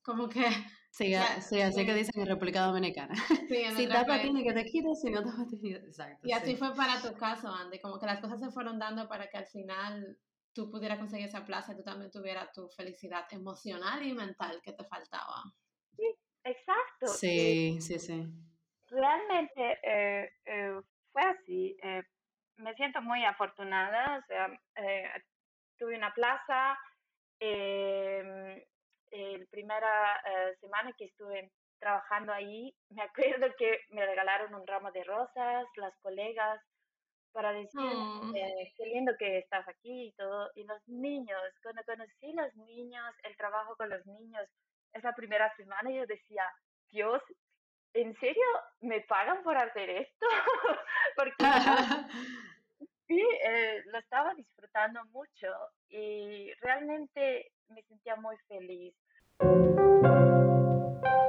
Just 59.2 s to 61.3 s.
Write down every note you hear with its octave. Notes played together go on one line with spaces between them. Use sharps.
D2 F3 F#4 C5 C#5
G4
C3 G3 F4 C5 C#5 F5
C5 G5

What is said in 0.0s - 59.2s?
Como que... Sí, sí así que dicen en República Dominicana. Sí, si está para ti, ni que te quites, si no te para ti, exacto. Y así fue para tu caso, Andy, como que las cosas se fueron dando para que al final tú pudieras conseguir esa plaza y tú también tuvieras tu felicidad emocional y mental que te faltaba. Sí, exacto. Sí, sí, sí. Realmente eh, eh, fue así. Eh, me siento muy afortunada, o sea, eh, tuve una plaza, eh, la primera eh, semana que estuve trabajando ahí, me acuerdo que me regalaron un ramo de rosas, las colegas, para decir, oh. qué lindo que estás aquí y todo. Y los niños, cuando conocí los niños, el trabajo con los niños, esa primera semana yo decía, Dios, ¿en serio me pagan por hacer esto? Porque sí, eh, lo estaba disfrutando mucho y realmente me sentía muy feliz.